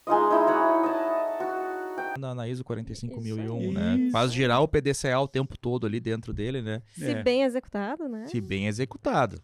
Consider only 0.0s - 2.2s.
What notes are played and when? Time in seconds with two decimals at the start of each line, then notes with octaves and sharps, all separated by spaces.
0.07 G#3 D#4 F4 D#5
0.31 D#4 E4 D#5
0.47 F#4 C#5 F#5
0.83 D#5 A5
1.40 F#4
1.98 G5